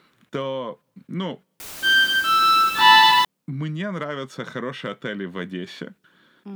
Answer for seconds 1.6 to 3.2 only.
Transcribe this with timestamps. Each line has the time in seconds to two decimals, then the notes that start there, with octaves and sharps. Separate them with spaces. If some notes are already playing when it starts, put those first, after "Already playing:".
1.84 G6
2.25 E6
2.78 A5 B5